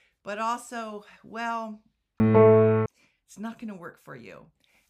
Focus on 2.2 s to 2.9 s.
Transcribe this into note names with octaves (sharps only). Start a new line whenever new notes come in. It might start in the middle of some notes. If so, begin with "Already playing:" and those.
Already playing: A2
A3